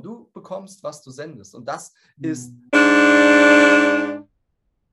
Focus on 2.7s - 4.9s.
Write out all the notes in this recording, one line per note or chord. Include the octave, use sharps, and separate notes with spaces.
G#2 D4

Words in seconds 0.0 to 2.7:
Du bekommst, was du sendest. Und das mhm. ist,